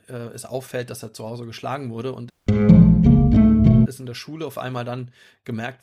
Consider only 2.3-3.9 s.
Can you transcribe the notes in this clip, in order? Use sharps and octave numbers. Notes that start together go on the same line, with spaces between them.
G#2
A#1 E3 F3 G#3
F1 C#2 C#3 A#3
C#2 G#2 G#3 A3
E1 B2 D#3 A3